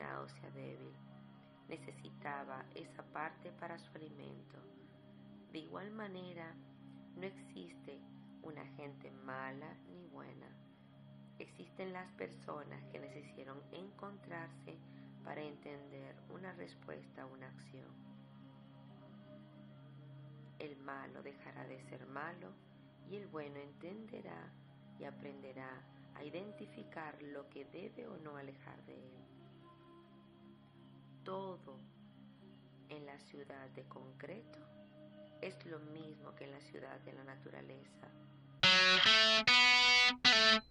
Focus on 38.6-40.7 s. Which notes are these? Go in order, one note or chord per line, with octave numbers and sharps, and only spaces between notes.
F#3
A3
B3
B3
A3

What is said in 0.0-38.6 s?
venado sea débil. Necesitaba esa parte para su alimento. De igual manera, no existe una gente mala ni buena. Existen las personas que necesitaron encontrarse para entender una respuesta a una acción. El malo dejará de ser malo y el bueno entenderá y aprenderá a identificar lo que debe o no alejar de él. Todo en la ciudad de concreto es lo mismo que en la ciudad de la naturaleza.